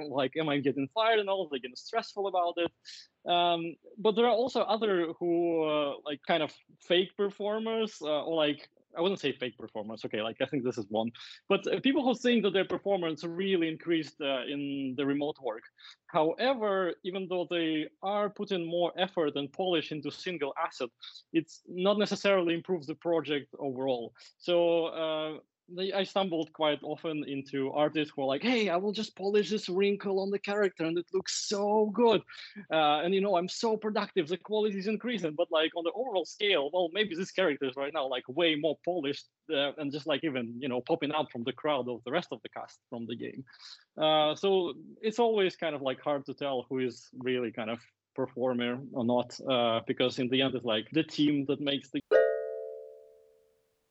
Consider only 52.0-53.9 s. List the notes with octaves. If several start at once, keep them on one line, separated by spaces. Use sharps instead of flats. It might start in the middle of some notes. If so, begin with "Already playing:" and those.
A4 C5 D5 E5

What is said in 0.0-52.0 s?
Like, am I getting fired and all? They getting stressful about it. Um, but there are also other who uh, like kind of fake performers uh, or like I wouldn't say fake performance. Okay, like I think this is one, but uh, people who think that their performance really increased uh, in the remote work. However, even though they are putting more effort and polish into single asset, it's not necessarily improves the project overall. So uh, they, I stumbled quite often into artists who are like, "Hey, I will just polish this wrinkle on the character, and it looks so good." Uh, and you know, I'm so productive. The quality is increasing, but like on the overall scale, well, maybe this character is right now like way more polished uh, and just like even you know popping out from the crowd of the rest of the cast from the game. Uh, so it's always kind of like hard to tell who is really kind of performer or not uh, because in the end it's like the team that makes the